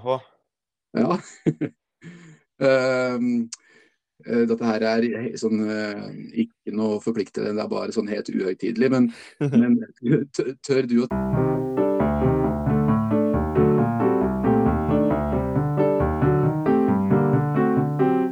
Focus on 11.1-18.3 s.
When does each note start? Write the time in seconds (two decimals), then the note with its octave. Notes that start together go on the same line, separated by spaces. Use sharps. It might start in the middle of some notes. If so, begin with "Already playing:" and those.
11.11 C2
11.33 C3 D#3
11.55 C3
11.77 G3 D4 A4
12.00 D2
12.21 C3 D#3
12.44 D2
12.66 D3 A3
12.88 A2
13.11 A3 D4
13.33 D#2
13.55 D3 F#3 A3
13.78 A#2
14.00 G3 C4 F#4 A4
14.21 C2
14.43 A#2 A3 C4 G4
14.66 D#2
14.88 D#3 A3 D4
15.10 D2
15.32 C3 G3
15.55 D3
15.77 G3 D4 A4
16.00 D#2
16.22 D3 F#3
16.43 D#3
16.66 A3 C4 G4
16.88 G2
17.10 D3 G3 A#3
17.33 D3
17.54 A3 C4 F#4
17.77 D3
17.99 F#3 C4 G4